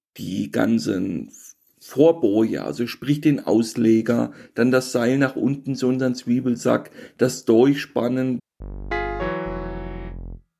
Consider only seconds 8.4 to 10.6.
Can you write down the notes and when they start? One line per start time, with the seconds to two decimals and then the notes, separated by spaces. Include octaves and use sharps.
8.60 G1
8.91 F4 G#4 B6
9.20 E3 F#3 C#5
9.46 F1